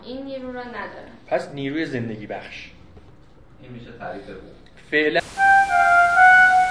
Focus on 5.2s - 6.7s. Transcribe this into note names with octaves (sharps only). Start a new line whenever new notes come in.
G5
F5
F#5